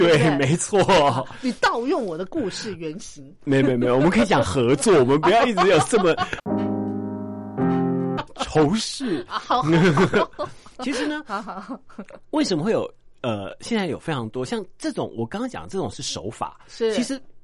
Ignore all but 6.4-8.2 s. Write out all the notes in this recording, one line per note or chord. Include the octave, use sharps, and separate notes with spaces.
G#2 G3 C4 D#4
C3 F3 C4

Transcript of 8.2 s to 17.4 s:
仇视。好，其实呢，好好，为什么会有呃，现在有非常多像这种我刚刚讲这种是手法，是其实